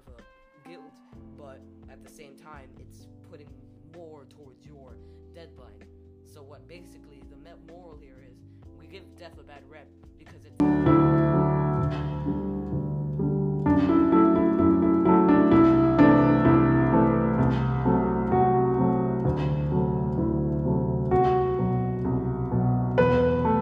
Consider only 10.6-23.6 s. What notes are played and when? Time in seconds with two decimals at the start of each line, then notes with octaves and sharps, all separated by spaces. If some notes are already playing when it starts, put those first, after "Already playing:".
Already playing: D2 D3 F#3 A3 D4
10.86 D2 E4
11.33 D3 F#3 A3
11.79 D2
12.26 D3 G3
12.72 D2
13.19 D3 G3
13.66 F#2 D4
13.89 E4
14.12 F#3 A3 E4
14.36 E4
14.59 F#2 E4
14.82 E4
15.05 F#3 E4
15.08 A3
15.28 D4
15.51 C2 E4
15.98 C3 E3 A3 D4
16.45 C2 E4
16.92 C3 E3 A3
17.39 C2
17.85 C3 F#3 A3
18.31 C2 F#4
18.78 C3 F#3 A3
19.25 D2
19.72 C3 F#3 A3
20.18 D2 E4
20.65 C3 F#3 A3
21.11 C2 F#4
21.58 B2 F#3
22.05 C2
22.52 B2 F#3
22.98 E2 B4
23.45 A3